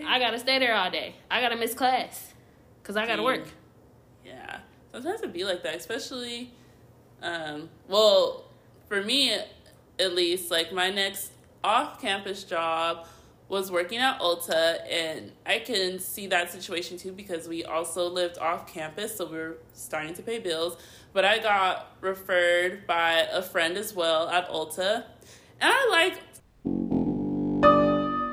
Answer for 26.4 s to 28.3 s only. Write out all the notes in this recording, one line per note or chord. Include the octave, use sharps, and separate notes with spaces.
F#1
F1
G1
D5 D#6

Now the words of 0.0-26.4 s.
I got to stay there all day. I got to miss class cuz I got to work. Yeah. Sometimes it be like that, especially um well, for me at least, like my next off campus job was working at Ulta and I can see that situation too because we also lived off campus, so we were starting to pay bills. But I got referred by a friend as well at Ulta. And I like